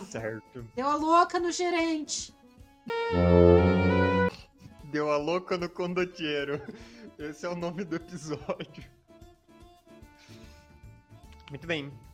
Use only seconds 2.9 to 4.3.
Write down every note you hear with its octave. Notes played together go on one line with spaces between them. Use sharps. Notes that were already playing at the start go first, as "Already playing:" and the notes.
Already playing: A#4
F2 A4
F#2 A#4
B4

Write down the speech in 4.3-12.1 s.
Deu a louca no condottiero. Esse é o nome do episódio. Muito bem.